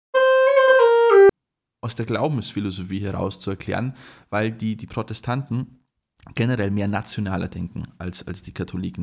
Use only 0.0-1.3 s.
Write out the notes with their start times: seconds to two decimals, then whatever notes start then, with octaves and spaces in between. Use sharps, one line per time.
0.15 C5
0.47 C#5
0.57 C5
0.68 C5
0.79 A#4
1.11 G4